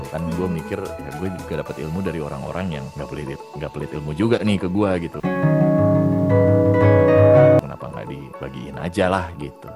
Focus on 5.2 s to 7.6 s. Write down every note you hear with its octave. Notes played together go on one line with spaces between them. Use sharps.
F#3 C#4 C#5
D#3
F#3
G#2
D#3
D#3
G#2 B4
G#2
G#2
B4
G#2 C#4 C#5
G#2
D#4 D#5
G#2
C#3 F#4 F#5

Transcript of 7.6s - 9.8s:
Kenapa nggak dibagiin aja lah gitu.